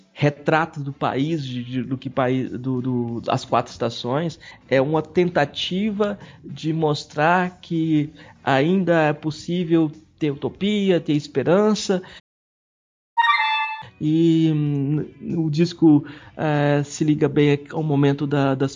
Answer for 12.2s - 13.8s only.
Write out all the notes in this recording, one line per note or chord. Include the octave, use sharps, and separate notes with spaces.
A#5
A#6
D6
C7
A5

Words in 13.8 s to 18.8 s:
e hum, o disco uh, se liga bem ao momento da, das